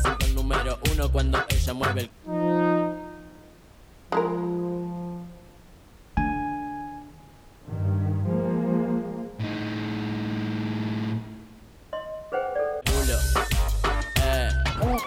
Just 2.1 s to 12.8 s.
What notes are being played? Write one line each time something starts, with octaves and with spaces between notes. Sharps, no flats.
F3 D#4
F3 G#3 E4 A#4
D3 G#5
G2 D#3
F3 G#3 A#3
A2 D#4
D#5 C6
G#4 B4 C5 F#5 G5
A4 D5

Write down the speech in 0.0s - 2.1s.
siento el número uno cuando ella mueve el